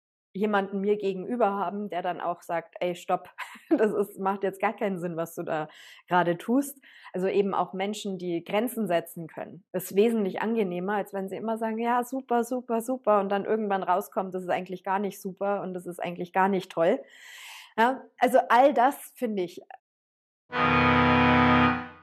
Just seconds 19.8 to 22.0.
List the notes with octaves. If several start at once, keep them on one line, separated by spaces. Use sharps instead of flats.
F2 B2 D#3 B3